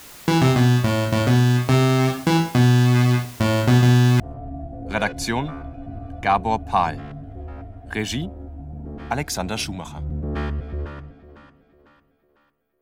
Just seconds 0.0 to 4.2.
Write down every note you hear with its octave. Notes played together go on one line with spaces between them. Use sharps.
E3
C3
B2
A2
A2
B2
C3
E3
B2
A2
B2
B2